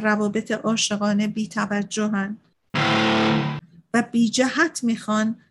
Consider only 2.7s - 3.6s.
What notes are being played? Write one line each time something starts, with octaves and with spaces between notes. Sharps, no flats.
D2 A2